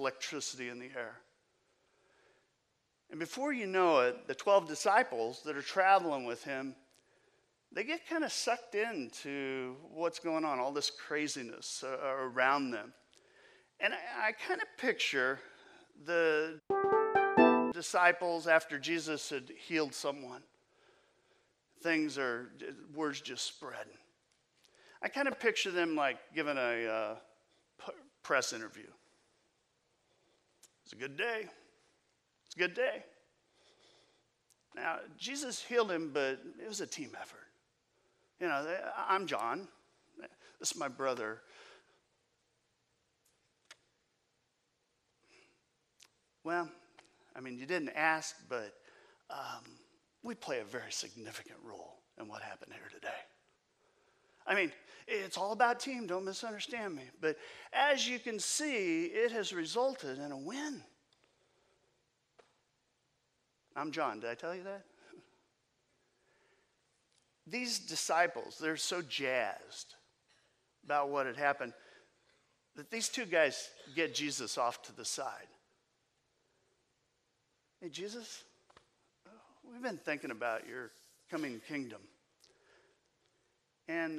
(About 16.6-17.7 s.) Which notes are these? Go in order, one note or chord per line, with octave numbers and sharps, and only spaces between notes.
G4
G4
A4
G4 G5
B3 E4 G4 A4 A5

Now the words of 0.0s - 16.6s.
electricity in the air. And before you know it, the 12 disciples that are traveling with him, they get kind of sucked into what's going on, all this craziness uh, around them. And I, kind of picture the